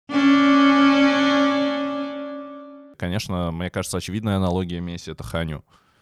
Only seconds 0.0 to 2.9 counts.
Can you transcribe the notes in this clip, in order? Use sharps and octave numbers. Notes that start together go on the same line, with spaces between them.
C#4 D4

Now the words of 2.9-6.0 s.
Конечно, мне кажется, очевидная аналогия Месси— это Ханю.